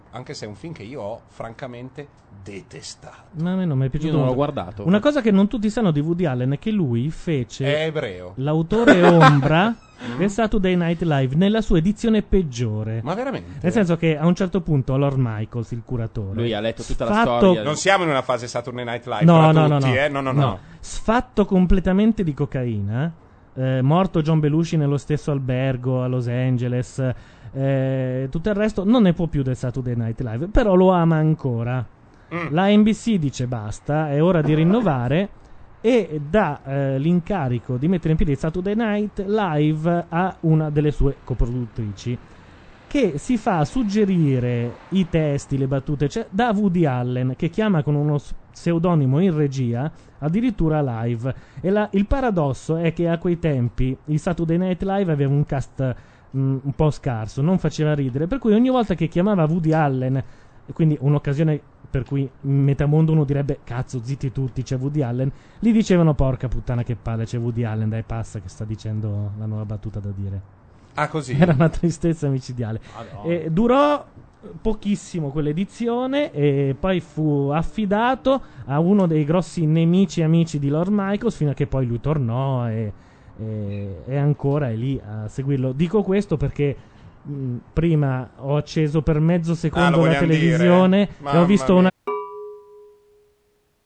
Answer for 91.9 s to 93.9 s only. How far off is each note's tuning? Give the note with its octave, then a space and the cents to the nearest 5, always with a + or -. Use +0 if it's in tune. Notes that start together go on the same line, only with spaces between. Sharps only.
G#4 +0 B5 +0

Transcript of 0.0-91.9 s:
Anche se è un film che io ho francamente detestato. Ma a me non mi è piaciuto Io non l'ho molto. guardato. Una cosa che non tutti sanno di Woody Allen è che lui fece È ebreo. l'autore ombra del Saturday Night Live nella sua edizione peggiore. Ma veramente? Nel senso che a un certo punto Lord Michaels, il curatore, Lui ha letto tutta la Fatto- storia. Non siamo in una fase Saturday Night Live No, no, no, tutti, no. eh? No, no, no. Sfatto completamente di cocaina, eh, morto John Belushi nello stesso albergo a Los Angeles, eh, tutto il resto non ne può più del Saturday Night Live, però lo ama ancora. Mm. La NBC dice basta, è ora di rinnovare e dà eh, l'incarico di mettere in piedi il Saturday Night Live a una delle sue coproduttrici che si fa suggerire i testi, le battute cioè, da Woody Allen che chiama con uno pseudonimo in regia addirittura live e la- il paradosso è che a quei tempi il Saturday Night Live aveva un cast mm, un po' scarso non faceva ridere per cui ogni volta che chiamava Woody Allen quindi un'occasione per cui in metamondo uno direbbe cazzo zitti tutti c'è Woody Allen gli dicevano porca puttana che palle c'è Woody Allen dai passa che sta dicendo la nuova battuta da dire Ah, così? era una tristezza micidiale. E durò pochissimo quell'edizione e poi fu affidato a uno dei grossi nemici e amici di Lord Michaels fino a che poi lui tornò e, e- e ancora è lì a seguirlo. Dico questo perché mh, prima ho acceso per mezzo Ah, secondo la vogliamo televisione e ho visto una